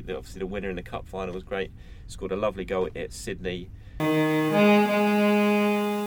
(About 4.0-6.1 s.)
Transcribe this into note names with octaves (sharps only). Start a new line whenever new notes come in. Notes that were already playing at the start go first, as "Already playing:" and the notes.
Already playing: D#3
G#3
G#3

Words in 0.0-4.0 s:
The, obviously, the winner in the cup final was great. Scored a lovely goal at Sydney,